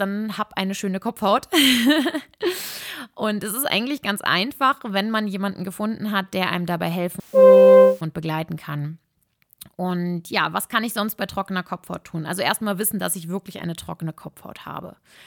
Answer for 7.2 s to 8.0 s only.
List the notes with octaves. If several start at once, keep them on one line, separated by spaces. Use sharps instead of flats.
G3 C5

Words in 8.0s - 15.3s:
und begleiten kann. Und ja, was kann ich sonst bei trockener Kopfhaut tun? Also erstmal wissen, dass ich wirklich eine trockene Kopfhaut habe.